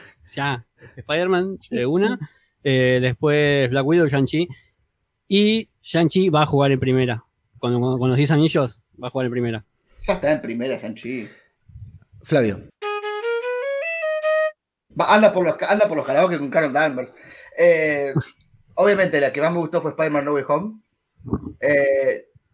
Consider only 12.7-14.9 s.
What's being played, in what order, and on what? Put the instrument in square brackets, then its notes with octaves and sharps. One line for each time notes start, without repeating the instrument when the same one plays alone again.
[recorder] G#4
G#4
A#4
B4
C#5
E5
D#5
D#5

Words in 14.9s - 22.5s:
Va, anda por los anda por los karaoke con Karen Danvers. Eh, obviamente la que más me gustó fue Spider-Man No Way Home. Eh,